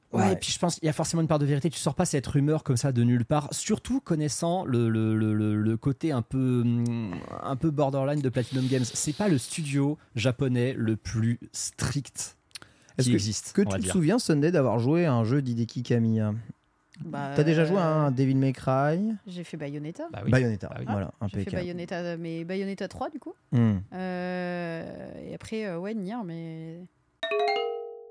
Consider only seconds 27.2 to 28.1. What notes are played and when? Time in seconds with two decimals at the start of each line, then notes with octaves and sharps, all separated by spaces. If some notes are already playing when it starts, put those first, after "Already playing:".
27.23 E5
27.31 G#4
27.39 F5
27.48 G5
27.56 A#4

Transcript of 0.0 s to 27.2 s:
Ouais, Ouais. et puis je pense qu'il y a forcément une part de vérité. Tu sors pas cette rumeur comme ça de nulle part, surtout connaissant le, le, le, le- le côté un peu, hum, un peu borderline de Platinum Games. C'est pas le studio japonais le plus strict Est-ce qui que- existe. que tu te dire. souviens, Sunday, d'avoir joué à un jeu d'Hideki Kamiya? Bah, T'as déjà joué à euh, un Devil May Cry J'ai fait Bayonetta. Bah oui. Bayonetta, Bah oui. voilà, J'ai fait. Bayonetta, mais Bayonetta 3 du coup. Hmm. Euh, et après, euh, ouais, Nier, mais.